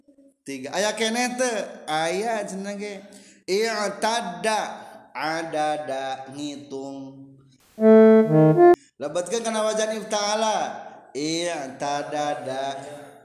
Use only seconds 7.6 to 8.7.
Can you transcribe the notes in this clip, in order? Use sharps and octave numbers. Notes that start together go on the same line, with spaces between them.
A3
D#3
F4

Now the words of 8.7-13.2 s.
Lebatkeun kana wajan ifta'ala i'tadada